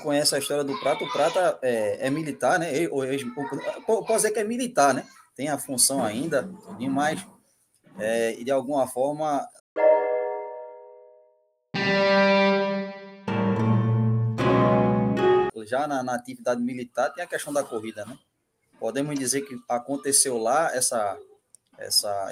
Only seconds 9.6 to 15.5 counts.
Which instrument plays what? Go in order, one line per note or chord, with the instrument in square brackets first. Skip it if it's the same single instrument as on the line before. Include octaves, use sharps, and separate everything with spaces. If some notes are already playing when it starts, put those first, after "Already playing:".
[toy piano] G#4 B4 D5 D#5 F#5 A#5
[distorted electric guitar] G3
[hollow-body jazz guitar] A2 G3 A#4 A5
A#2 A3
C#2 B2 F#3 G#3 B3 C#4
F#4 G#4